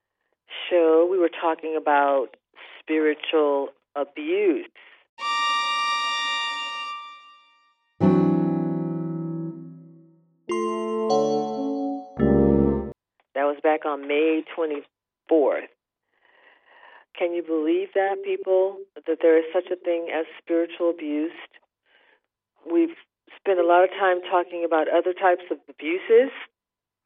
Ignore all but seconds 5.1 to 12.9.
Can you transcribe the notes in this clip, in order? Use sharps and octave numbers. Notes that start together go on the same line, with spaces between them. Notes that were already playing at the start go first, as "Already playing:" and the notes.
A#5 D6
E3 F#3 C4 D4
A3 F4 C6
D3 C#5 F#5
C#4
C#2 C3 G3 A3 A#3